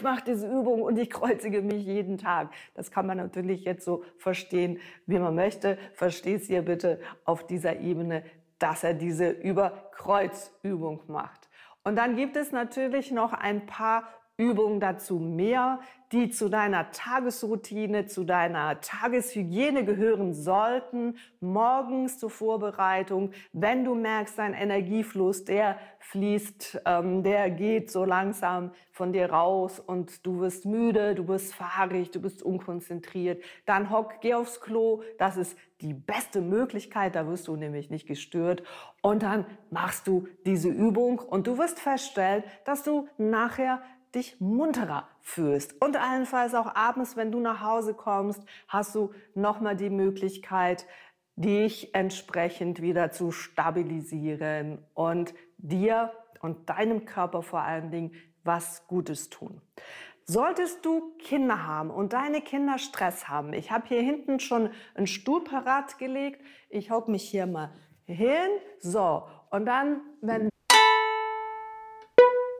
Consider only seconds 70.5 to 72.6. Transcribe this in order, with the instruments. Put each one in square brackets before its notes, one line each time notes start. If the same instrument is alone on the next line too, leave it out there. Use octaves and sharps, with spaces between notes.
[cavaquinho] A4 B5
[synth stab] B4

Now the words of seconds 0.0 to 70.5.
mache diese Übung und ich kreuzige mich jeden Tag. Das kann man natürlich jetzt so verstehen, wie man möchte. Versteht es ihr bitte auf dieser Ebene, dass er diese Überkreuzübung macht. Und dann gibt es natürlich noch ein paar Übungen dazu mehr, die zu deiner Tagesroutine, zu deiner Tageshygiene gehören sollten, morgens zur Vorbereitung, wenn du merkst, dein Energiefluss, der fließt, ähm, der geht so langsam von dir raus und du wirst müde, du wirst fahrig, du bist unkonzentriert, dann hock, geh aufs Klo, das ist die beste Möglichkeit, da wirst du nämlich nicht gestört. Und dann machst du diese Übung und du wirst feststellen, dass du nachher dich munterer fühlst. Und allenfalls auch abends, wenn du nach Hause kommst, hast du nochmal die Möglichkeit, dich entsprechend wieder zu stabilisieren und dir und deinem Körper vor allen Dingen was Gutes tun. Solltest du Kinder haben und deine Kinder Stress haben, ich habe hier hinten schon einen Stuhl parat gelegt, ich hocke mich hier mal hin, so, und dann, wenn